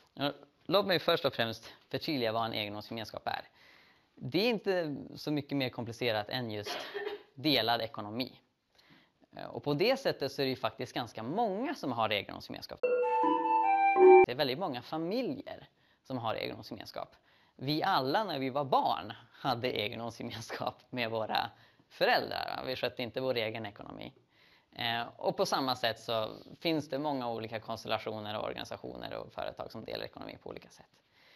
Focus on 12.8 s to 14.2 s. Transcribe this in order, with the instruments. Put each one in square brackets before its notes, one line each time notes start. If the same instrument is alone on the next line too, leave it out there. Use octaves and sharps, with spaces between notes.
[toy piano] B4
[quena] A5
[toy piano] E4 [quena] B5
[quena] A5
G5
[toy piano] F#4
[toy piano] E4 [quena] G5